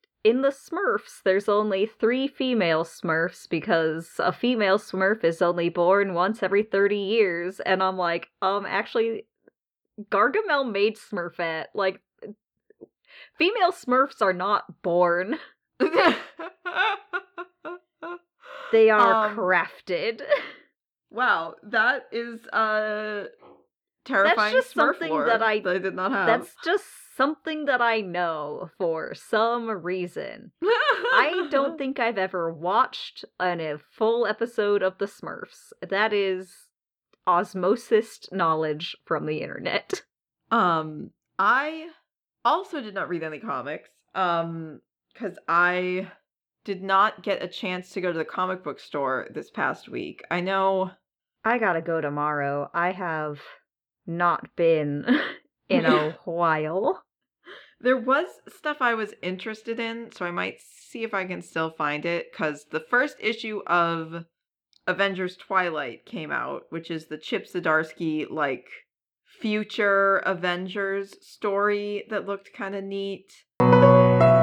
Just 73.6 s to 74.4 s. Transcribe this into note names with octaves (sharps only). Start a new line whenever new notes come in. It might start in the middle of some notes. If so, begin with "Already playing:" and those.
Already playing: B2 F#3 B4
B4
C#5
E5